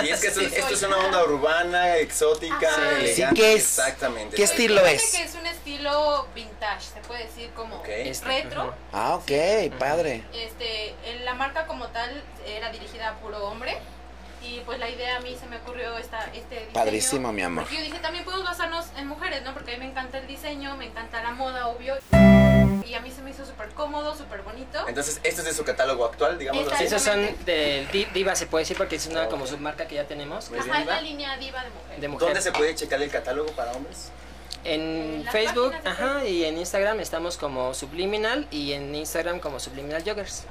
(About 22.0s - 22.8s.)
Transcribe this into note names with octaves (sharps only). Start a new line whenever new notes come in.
C2 G3 E5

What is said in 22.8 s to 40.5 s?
Y a mí se me hizo súper cómodo, súper bonito. Entonces, esto es de su catálogo actual, digamos así. Sí, esos son de Di- Diva, se puede decir, porque es una como submarca que ya tenemos. Ajá, es la línea diva de mujer. de mujer. ¿Dónde se puede checar el catálogo para hombres? En Facebook, ajá, y en Instagram estamos como Subliminal y en Instagram como Subliminal Joggers.